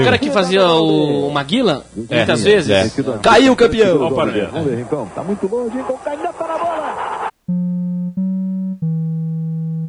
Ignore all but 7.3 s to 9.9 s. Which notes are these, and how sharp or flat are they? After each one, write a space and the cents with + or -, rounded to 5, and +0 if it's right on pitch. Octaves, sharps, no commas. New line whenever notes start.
F3 +35
F#3 +35
E3 -35